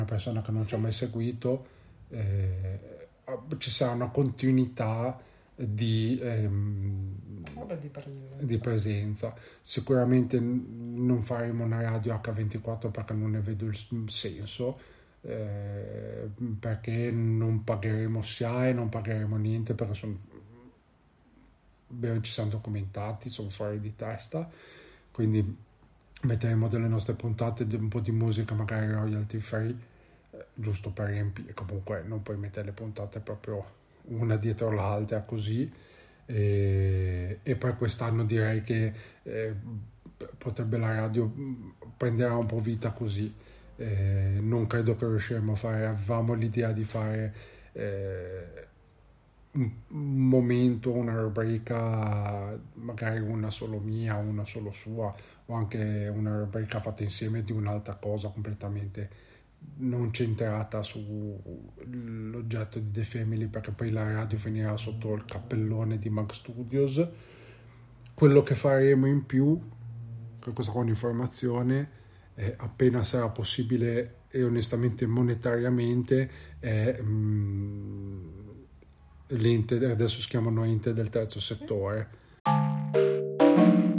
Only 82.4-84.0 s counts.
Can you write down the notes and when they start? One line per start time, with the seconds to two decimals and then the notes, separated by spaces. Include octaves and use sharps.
82.46 D3 G#3 G#5 A5 D6
82.94 G4 A#4 D#5
83.40 D4 E4 B4 C#5 D#5 G5
83.56 F3 F#3 A3 D#4 D#5